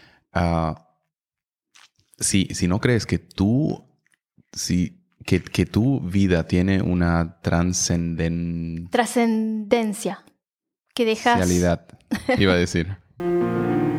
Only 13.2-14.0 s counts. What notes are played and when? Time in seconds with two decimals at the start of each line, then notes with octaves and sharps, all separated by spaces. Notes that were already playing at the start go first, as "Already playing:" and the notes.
Already playing: F3
13.41 A#2
13.55 D3
13.70 D#3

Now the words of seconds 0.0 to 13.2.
Ah, si, si no crees que tú, si, que, que tu vida tiene una trascendencialidad, Trascendencia. Que dejas... iba a decir.